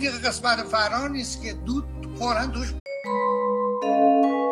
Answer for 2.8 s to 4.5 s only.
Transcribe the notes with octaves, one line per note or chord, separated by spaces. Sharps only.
C#5
G#3 B4 B5 C6
C#4 A4 D#5 F5
B4 G#5 C#6